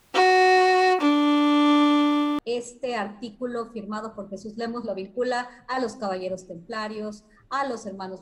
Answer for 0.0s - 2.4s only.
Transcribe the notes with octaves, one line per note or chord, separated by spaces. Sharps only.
F#4
D4